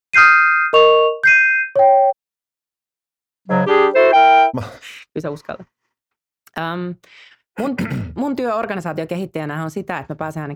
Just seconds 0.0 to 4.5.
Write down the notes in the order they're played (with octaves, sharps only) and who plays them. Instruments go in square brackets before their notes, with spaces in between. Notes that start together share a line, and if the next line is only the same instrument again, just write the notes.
[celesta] D#6 F6 G6 C7 D#7
A#4 D#5 C#6 F7
G6 C7 D#7
C#5 G5
[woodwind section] G#2 C#3 F#3
G3 D4 G4 G#4
E4 F#4 A4 C5
E4 A#4 G5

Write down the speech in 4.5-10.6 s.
mä. Kyllä sä uskallat. Um, mun, mun työ organisaatiokehittäjänä on sitä, että mä pääsen aina